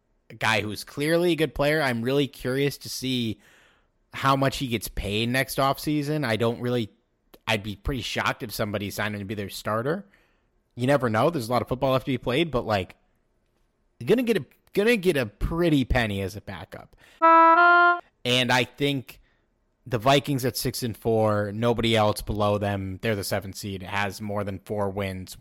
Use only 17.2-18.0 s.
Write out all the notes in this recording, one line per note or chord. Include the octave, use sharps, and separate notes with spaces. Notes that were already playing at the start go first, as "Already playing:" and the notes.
E4
F4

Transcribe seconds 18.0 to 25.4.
And I think the Vikings at six and four, nobody else below them. They're the seventh seed. Has more than four wins.